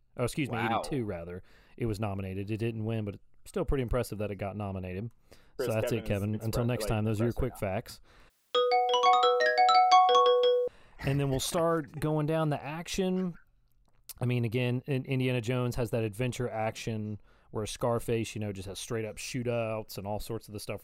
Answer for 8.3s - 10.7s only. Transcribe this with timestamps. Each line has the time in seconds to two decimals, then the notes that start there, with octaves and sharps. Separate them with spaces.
8.55 B4 D#6
8.72 F#5
8.89 B4 B5
9.03 F#5 C#6
9.13 D#6
9.23 B4 E6
9.40 D#5 A#6
9.46 G#6
9.58 F#5
9.69 E6
9.75 F#5
9.92 F#5 C#6
10.09 B4
10.15 C#6
10.26 B4
10.43 B4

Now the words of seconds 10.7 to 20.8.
And then we'll start going down the action. I mean, again, Indiana Jones has that adventure action where Scarface, you know, just has straight up shootouts and all sorts of the stuff